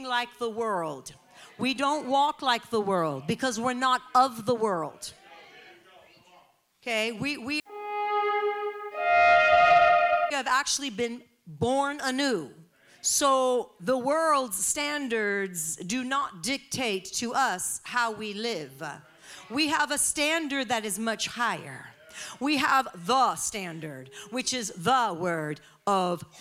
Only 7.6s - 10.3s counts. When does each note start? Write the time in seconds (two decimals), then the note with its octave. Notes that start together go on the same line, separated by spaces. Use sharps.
7.72 G#4
8.98 D#5 F5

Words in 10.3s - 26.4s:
have actually been born anew. So the world's standards do not dictate to us how we live. We have a standard that is much higher. We have the standard, which is the word of